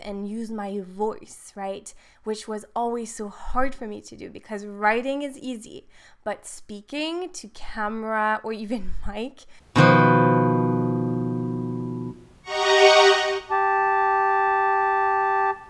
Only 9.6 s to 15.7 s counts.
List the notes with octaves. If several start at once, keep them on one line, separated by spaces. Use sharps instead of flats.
B2 D#3 F3 B4
G4 D#5 F#5 A#5 C#6
G4 A5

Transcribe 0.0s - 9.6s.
and use my voice, right? Which was always so hard for me to do because writing is easy, but speaking to camera or even mic,